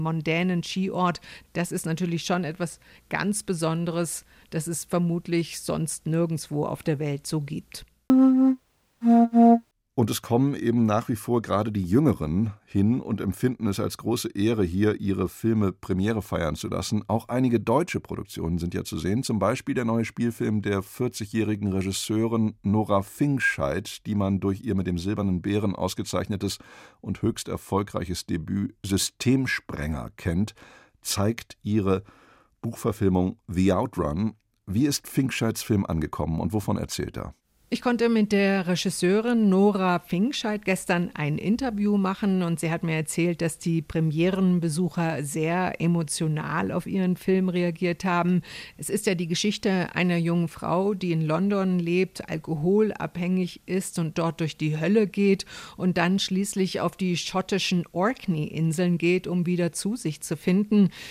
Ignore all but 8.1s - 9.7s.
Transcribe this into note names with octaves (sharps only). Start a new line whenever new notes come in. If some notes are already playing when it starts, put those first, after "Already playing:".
Already playing: C4
A#3
A#3